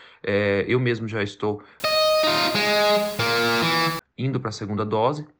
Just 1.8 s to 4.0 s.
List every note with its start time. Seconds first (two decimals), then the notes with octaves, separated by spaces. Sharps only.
1.84 D#5
2.23 D#4 F4
2.55 G#3
3.19 A#2 A#3
3.62 E3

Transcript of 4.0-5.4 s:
indo para a segunda dose.